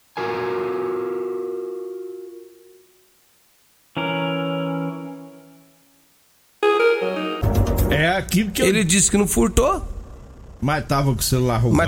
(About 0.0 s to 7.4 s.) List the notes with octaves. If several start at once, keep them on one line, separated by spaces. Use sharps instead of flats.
F4 F#4 A#4 G#5
E3 C#4 A#4
G#4
A#4
F#3
D#4